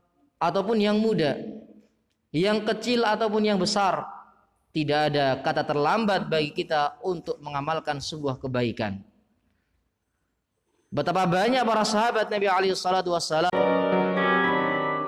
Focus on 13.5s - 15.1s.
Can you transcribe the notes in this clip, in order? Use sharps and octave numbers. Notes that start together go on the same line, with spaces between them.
F#3 C#4 A#4 B4 D5 D#5
F#3
C4 C#4 G4
D#3 D4 B5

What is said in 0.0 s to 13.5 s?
ataupun yang muda, yang kecil ataupun yang besar, tidak ada kata terlambat bagi kita untuk mengamalkan sebuah kebaikan. Betapa banyak para sahabat Nabi alaihi salatu